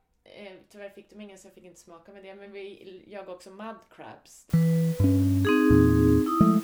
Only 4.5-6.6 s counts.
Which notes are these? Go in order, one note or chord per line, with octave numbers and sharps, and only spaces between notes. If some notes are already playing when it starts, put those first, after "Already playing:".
E3 B4
G2 C#4
C4 D#4 G#4
E2 A#2
E4 D#6
F3 G#3 A3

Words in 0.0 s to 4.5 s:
Eh, tyvärr fick de ingen så jag fick inte smaka med det. Men vi jagade också mud crabs.